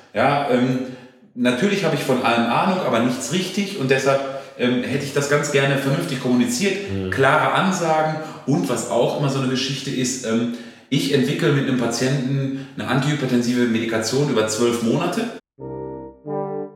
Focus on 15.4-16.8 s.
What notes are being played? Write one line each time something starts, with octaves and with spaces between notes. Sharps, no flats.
C2 C3 D4 A#4
D3 G3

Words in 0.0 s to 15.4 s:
Ja, ähm, natürlich habe ich von allem Ahnung, aber nichts richtig und deshalb ähm, hätte ich das ganz gerne vernünftig kommuniziert, mhm. klare Ansagen und was auch immer so eine Geschichte ist, ähm, ich entwickle mit einem Patienten eine antihypertensive Medikation über zwölf Monate